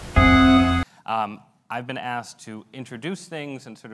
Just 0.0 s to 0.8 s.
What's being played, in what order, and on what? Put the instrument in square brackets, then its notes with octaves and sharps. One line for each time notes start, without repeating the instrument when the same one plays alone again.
[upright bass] F2 [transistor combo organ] C4 E5 [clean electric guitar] G#4 [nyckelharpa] F#5